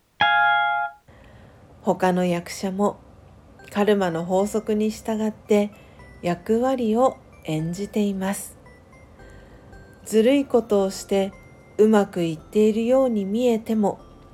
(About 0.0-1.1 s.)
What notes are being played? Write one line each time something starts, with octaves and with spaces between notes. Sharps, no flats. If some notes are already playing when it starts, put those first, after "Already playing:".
F5 G#5